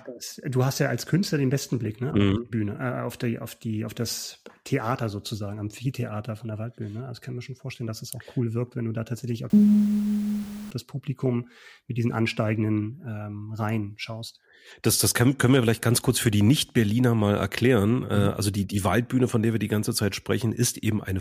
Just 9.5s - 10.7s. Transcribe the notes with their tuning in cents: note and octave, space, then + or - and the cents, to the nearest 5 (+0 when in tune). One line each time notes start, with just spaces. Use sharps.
G#3 +5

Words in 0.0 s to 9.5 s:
das, du hast ja als Künstler den besten Blick, ne, mhm. auf die Bühne, äh, auf die, auf die, auf das Theater sozusagen, Amphitheater von der Waldbühne. Ne? Also kann man schon vorstellen, dass es auch cool wirkt, wenn du da tatsächlich auf